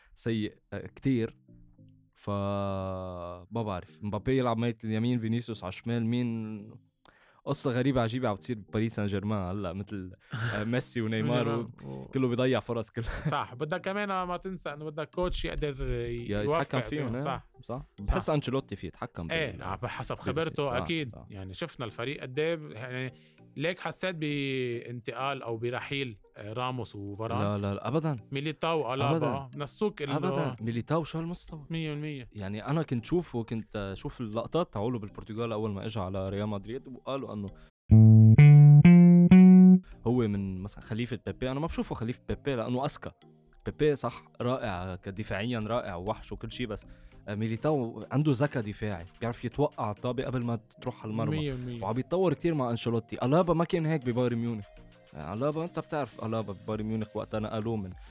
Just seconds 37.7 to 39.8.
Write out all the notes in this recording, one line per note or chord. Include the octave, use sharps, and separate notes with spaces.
A2
D3
F3
F#3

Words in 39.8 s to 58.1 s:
هو من مثلا خليفة بيبي. أنا ما بشوفه خليفة بيبي لأنه أذكى. بيبي صح رائع كدفاعيا رائع ووحش وكل شيء بس ميليتاو عنده ذكاء دفاعي. بيعرف يتوقع الطابة قبل ما تروح على المرمى. وعم يتطور كثير مع أنشيلوتي. ألابا ما كان هيك ببايرن ميونخ. الابا أنت بتعرف الابا ببايرن ميونخ وقتها نقلوه من